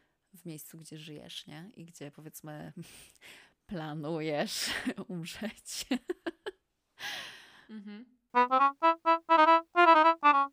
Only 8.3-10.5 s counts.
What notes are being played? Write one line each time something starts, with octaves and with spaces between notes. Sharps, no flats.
B3
C4
C#4
E4
E4
E4
D#4
E4
F4
E4
D#4
E4
D4
C#4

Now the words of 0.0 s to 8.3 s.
w miejscu, gdzie żyjesz, nie? I gdzie powiedzmy planujesz umrzeć. Mhm.